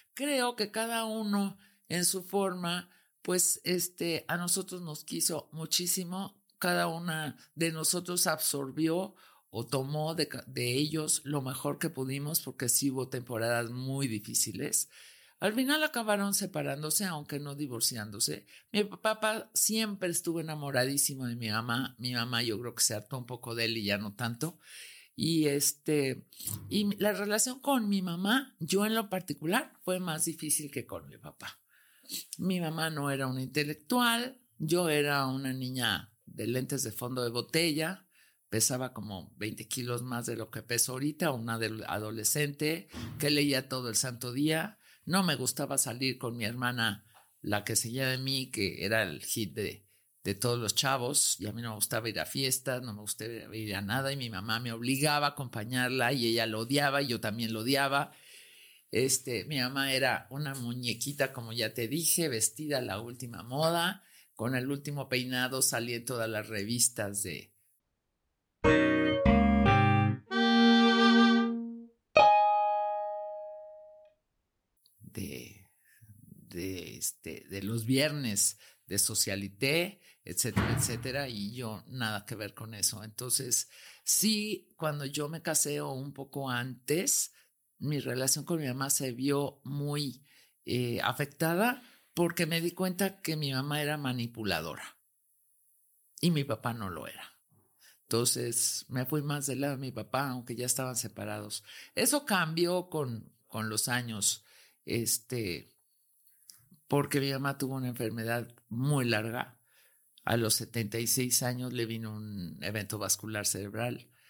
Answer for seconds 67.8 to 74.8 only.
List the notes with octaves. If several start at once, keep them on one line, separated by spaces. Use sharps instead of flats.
F#2 B2 D#4 A#4 C#5
C#2 A#3
G#2 C3 G4
A#3 G4
D#5 G#5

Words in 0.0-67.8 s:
creo que cada uno en su forma, pues este, a nosotros nos quiso muchísimo, cada una de nosotros absorbió o tomó de, ellos lo mejor que pudimos porque sí hubo temporadas muy difíciles. Al final acabaron separándose, aunque no divorciándose. Mi papá siempre estuvo enamoradísimo de mi mamá. Mi mamá yo creo que se hartó un poco de él y ya no tanto. Y este, y la relación con mi mamá, yo en lo particular, fue más difícil que con mi papá. Mi mamá no era una intelectual, yo era una niña de lentes de fondo de botella, pesaba como 20 kilos más de lo que peso ahorita, una adolescente que leía todo el santo día. No me gustaba salir con mi hermana, la que seguía de mí, que era el hit de, de todos los chavos, y a mí no me gustaba ir a fiestas, no me gustaba ir a nada, y mi mamá me obligaba a acompañarla, y ella lo odiaba, y yo también lo odiaba. Este, mi mamá era una muñequita, como ya te dije, vestida a la última moda, con el último peinado, salía en todas las revistas de,